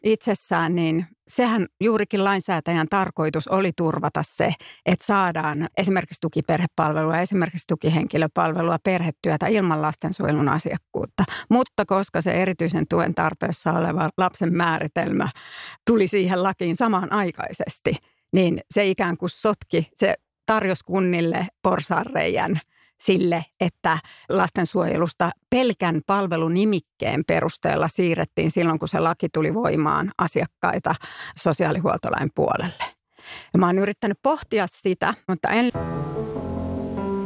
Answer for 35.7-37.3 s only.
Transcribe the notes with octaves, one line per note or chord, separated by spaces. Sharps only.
E2 E4
D3
A3
F1
F1
F1
G3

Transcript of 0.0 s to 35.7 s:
itsessään, niin sehän juurikin lainsäätäjän tarkoitus oli turvata se, että saadaan esimerkiksi tukiperhepalvelua, esimerkiksi tukihenkilöpalvelua, perhetyötä ilman lastensuojelun asiakkuutta. Mutta koska se erityisen tuen tarpeessa oleva lapsen määritelmä tuli siihen lakiin samanaikaisesti, niin se ikään kuin sotki, se tarjosi kunnille porsaanreijän– sille, että lastensuojelusta pelkän palvelunimikkeen perusteella siirrettiin silloin, kun se laki tuli voimaan asiakkaita sosiaalihuoltolain puolelle. Ja mä oon yrittänyt pohtia sitä, mutta en